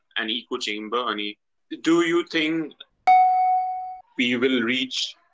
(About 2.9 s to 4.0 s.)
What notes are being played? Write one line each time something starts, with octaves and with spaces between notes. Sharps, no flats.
F#5